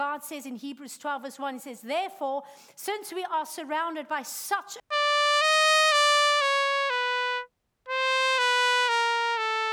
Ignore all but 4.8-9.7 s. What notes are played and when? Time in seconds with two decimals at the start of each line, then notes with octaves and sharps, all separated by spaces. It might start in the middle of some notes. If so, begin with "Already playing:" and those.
4.92 D5
5.41 D#5
5.92 D5
6.42 C#5
6.90 B4
7.89 C5
8.38 B4
8.89 A#4
9.37 A4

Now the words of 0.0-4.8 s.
God says in Hebrews 12, verse 1, it says, Therefore, since we are surrounded by such